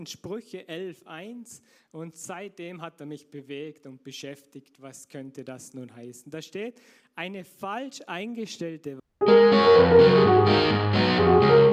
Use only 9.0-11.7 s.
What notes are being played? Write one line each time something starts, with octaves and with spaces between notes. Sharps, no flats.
G#4
G#3 A#4
C#4 F#4 C#5
A#4
F2 B4
A#4
C#3 F#3
A#4
G#4
G#2 F#4
G#4
D#3 A#3 D#4
G#2
F#3 B3 D#4
F2 G#4
F#4
G#4
C#3 G#3
A#4